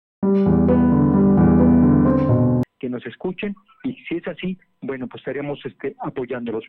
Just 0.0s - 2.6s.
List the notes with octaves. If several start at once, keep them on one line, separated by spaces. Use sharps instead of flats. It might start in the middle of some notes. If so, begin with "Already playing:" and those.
G3
E2
B3
D3
G3
E2
B3
D3
C4
B2